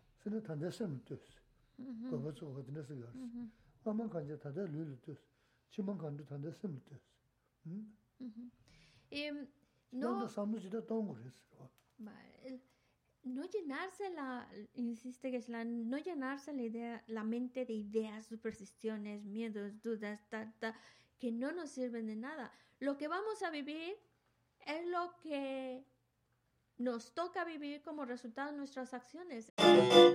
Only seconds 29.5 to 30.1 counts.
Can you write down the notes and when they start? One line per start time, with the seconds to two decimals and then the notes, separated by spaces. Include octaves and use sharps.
29.58 G#3 D4 F4
29.75 B2
29.90 B3 D4 F4